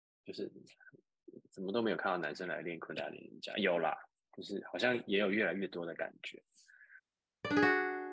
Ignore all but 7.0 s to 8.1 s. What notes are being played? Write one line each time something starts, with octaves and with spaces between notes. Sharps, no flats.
D5
D4
G#4
F#4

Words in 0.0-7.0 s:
就是怎么都没有看到男生来练昆达里瑜伽，有啦，就是好像也有越来越多的感觉，